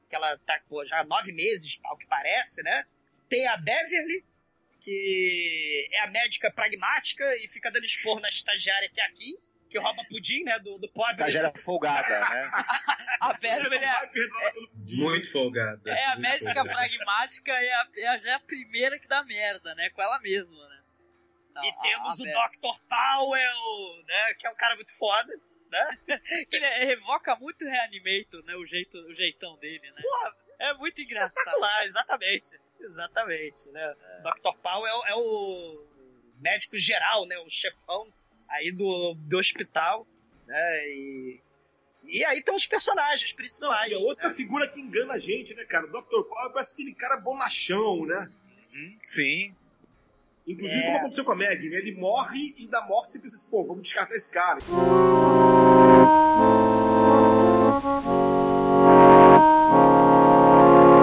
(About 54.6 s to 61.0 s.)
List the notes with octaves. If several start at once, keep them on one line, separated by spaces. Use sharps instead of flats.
C3 F#3 C4 F4
F#4
D#4
C#4
D#4
A2 A3 C4
C#4
D#4
D#4
F4
C#4
C#4
C#3 F#3 A#3 C#4
D#4
C#3 F3 A#3 C#4
F4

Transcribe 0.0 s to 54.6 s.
Que ela tá pô, já há nove meses, ao que parece, né? Tem a Beverly, que é a médica pragmática e fica dando esporro na estagiária que é aqui, que rouba pudim, né, do, do pobre. Estagiária folgada, né? a Beverly é, é, muito folgada. É a médica folgada. pragmática e a, é a, já é a primeira que dá merda, né, com ela mesma, né. Então, e temos a, o Dr. Powell, né, que é um cara muito foda. Né? que ele revoca muito o Reanimator, né? O, jeito, o jeitão dele, né? Porra, é muito engraçado. exatamente. Exatamente, né? É. Dr. Paul é, é, o médico geral, né? O chefão aí do, do hospital, né? E, e aí tem os personagens principais. Não, e outra né? figura que engana a gente, né, cara? O Dr. Paul parece aquele cara bonachão, né? Uhum, sim. Inclusive, é. como aconteceu com a Meg, né? Ele morre e da morte você pensa assim, pô, vamos descartar esse cara.